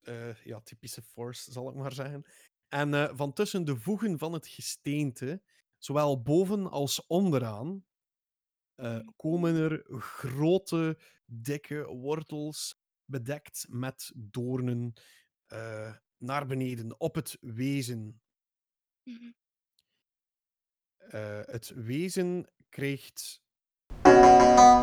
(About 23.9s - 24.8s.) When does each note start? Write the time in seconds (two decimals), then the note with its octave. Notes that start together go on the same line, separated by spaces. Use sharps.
24.05 B2 C#4 F#4
24.23 B2
24.40 B2
24.58 B3